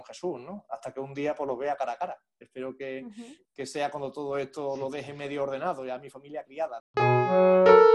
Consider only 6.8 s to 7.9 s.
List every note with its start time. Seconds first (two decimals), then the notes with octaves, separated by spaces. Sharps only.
6.97 B2 G#4
7.22 F#3
7.66 A4 A#4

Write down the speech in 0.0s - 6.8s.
Jesús, ¿no? Hasta que un día pues, lo vea cara a cara. Espero que, que sea cuando todo esto lo deje medio ordenado, ya mi familia criada,